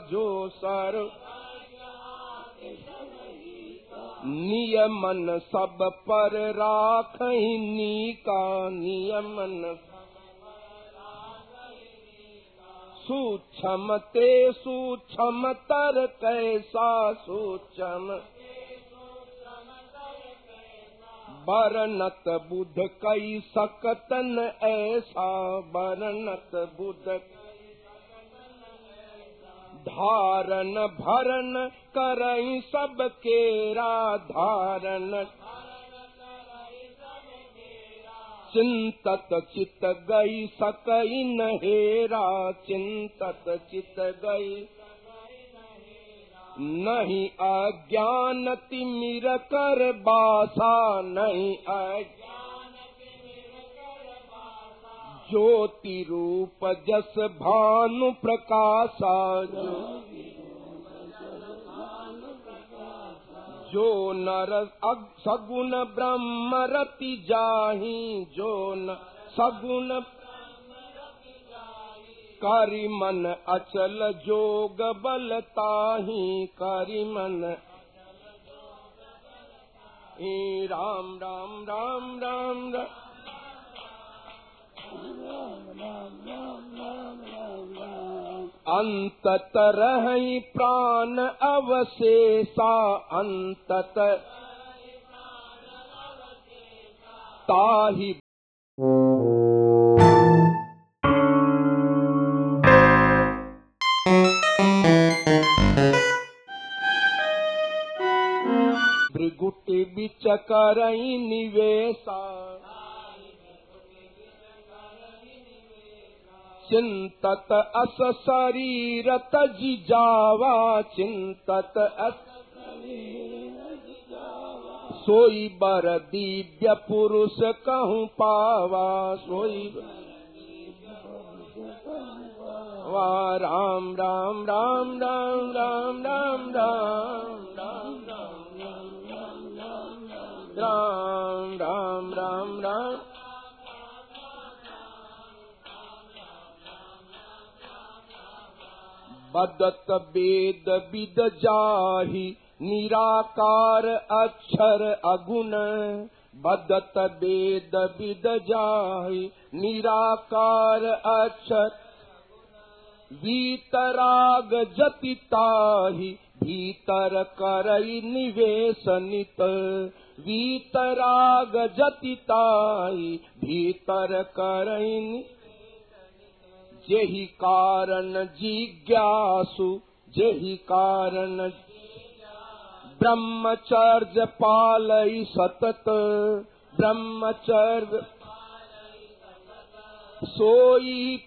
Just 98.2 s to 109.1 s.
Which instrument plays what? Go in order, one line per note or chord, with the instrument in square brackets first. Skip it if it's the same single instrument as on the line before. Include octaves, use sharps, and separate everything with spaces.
[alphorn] C3
A#2
[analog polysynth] G#2 E3 A5
[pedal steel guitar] D3 C#4
[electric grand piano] G#1 C5
[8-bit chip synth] C6
F#3
E6
D#5
G3
E3
C7
D#3
C6
G1
C#3
B4
[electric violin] G5
G5 G#5
D#5
F#4 B5
A#3 C4
D6 F#6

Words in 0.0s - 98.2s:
जो सर्व नियमन सब पर राख का नियमन। सूक्ष्म ते सूक्ष्म तर कैसा सूक्ष्म बरनत बुध कई सकतन ऐसा बरनत बुध सब केरा धारण चिंतत चित गई सकई नहेरा चिंतत चित गई नहीं अज्ञान तिमिर कर बासा नहीं ज्योति रूप जस भानु प्रकाशा। जो नर सगुण ब्रह्म रति जाही जो न सगुण मन अचल जोग बलताही करि मन। ई राम राम राम राम राम। अंतत रही प्राण अवशेषा अंतत ताही